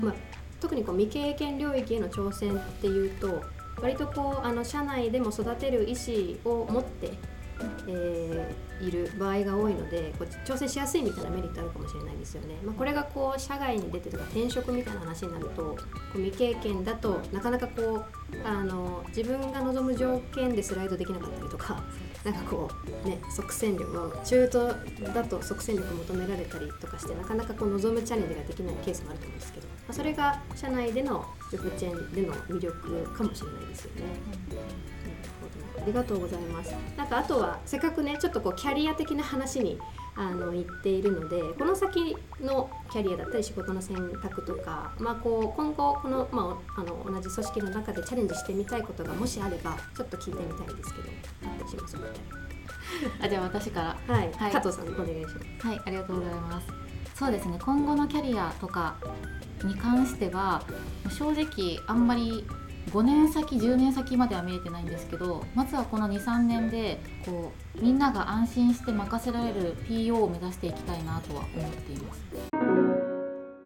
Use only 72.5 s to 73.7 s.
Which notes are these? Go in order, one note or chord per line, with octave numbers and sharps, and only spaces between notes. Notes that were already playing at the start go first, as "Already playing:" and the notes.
D#4
B3
F#3
C#4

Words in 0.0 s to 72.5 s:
まあ、特にこう未経験領域への挑戦っていうと割とこうあの社内でも育てる意思を持って、えーいる場合が多いのでこう挑戦しやすいみたいなメリットあるかもしれないですよね。まあ、これがこう社外に出てとか転職みたいな話になるとこう未経験だとなかなかこうあの自分が望む条件でスライドできなかったりとかなんかこうね即戦力まあ中途だと即戦力求められたりとかしてなかなかこう望むチャレンジができないケースもあると思うんですけど、まあ、それが社内でのジョブチェーンでの魅力かもしれないですよね。ありがとうございます。なんかあとはせっかくねちょっとこうキャリア的な話にあの言っているのでこの先のキャリアだったり仕事の選択とか、まあ、こう今後この,、まあ、あの同じ組織の中でチャレンジしてみたいことがもしあればちょっと聞いてみたいですけどあったりします？かあじゃあ私からはい、はい加藤さんお願いします。はい、ありがとうございます。そうですね、今後のキャリアとかに関しては正直あんまり 5年先10年先までは見えてないんですけどまずはこの23年でこうみんなが安心して任せられる PO を目指していきたいなとは思っています。